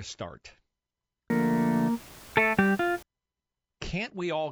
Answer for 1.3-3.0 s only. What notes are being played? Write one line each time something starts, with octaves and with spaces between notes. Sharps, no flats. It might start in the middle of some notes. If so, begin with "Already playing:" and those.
Already playing: D3 F3 A3 A#3 A#4
A3 A4
G3 G4
F4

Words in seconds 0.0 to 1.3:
start?